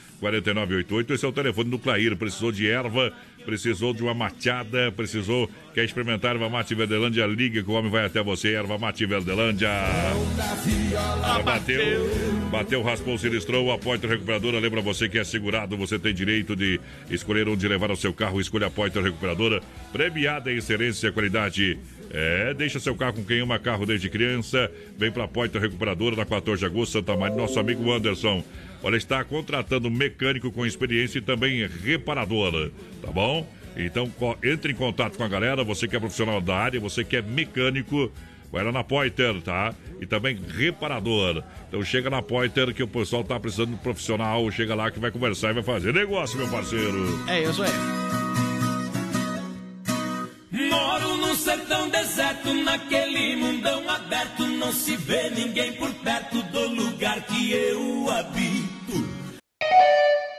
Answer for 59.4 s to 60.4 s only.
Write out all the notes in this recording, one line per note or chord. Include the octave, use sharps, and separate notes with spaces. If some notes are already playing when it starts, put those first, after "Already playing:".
D#5
F#5
D5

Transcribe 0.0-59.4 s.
4988. Esse é o telefone do Clair. Precisou de erva, precisou de uma mateada, precisou, quer experimentar erva mate Verdelândia? Ligue que o homem vai até você, erva mate Verdelândia. Bateu, bateu, raspou, sinistrou, a Pointer Recuperadora. Lembra você que é segurado, você tem direito de escolher onde levar o seu carro. Escolha a Pointer Recuperadora, premiada em excelência qualidade. É, deixa seu carro com quem ama carro desde criança. Vem pra Pointer Recuperadora, na 14 de agosto, Santa Maria. Nosso amigo Anderson, olha, está contratando mecânico com experiência e também reparador, tá bom? Então, entre em contato com a galera, você que é profissional da área, você que é mecânico, vai lá na Pointer, tá? E também reparador. Então chega na Pointer que o pessoal tá precisando de um profissional, chega lá que vai conversar e vai fazer negócio, meu parceiro. É isso aí. Moro num sertão deserto, naquele mundão aberto. Não se vê ninguém por perto do lugar que eu habito.